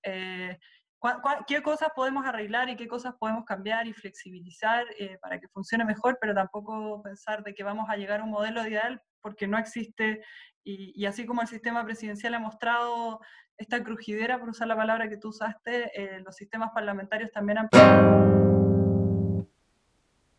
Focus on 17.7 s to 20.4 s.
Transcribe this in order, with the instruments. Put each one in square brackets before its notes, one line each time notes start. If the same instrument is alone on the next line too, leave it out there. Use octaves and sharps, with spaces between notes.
[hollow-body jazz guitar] F2 G#2 G3 C4 C#5 D#5